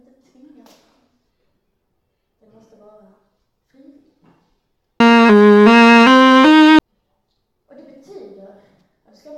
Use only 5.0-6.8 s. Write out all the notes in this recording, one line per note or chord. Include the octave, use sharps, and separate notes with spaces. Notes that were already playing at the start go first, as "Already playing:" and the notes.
Already playing: A#3
G#3
A#3
C4
D#4